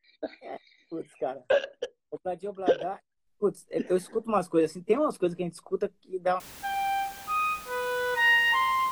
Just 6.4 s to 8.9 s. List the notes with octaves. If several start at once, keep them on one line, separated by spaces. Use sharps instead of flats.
G5
D#6
B4
A#5
C6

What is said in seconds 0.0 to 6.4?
É, putz, cara. O Brasil Bladar Putz, eu escuto umas coisas assim, tem umas coisas que a gente escuta que dá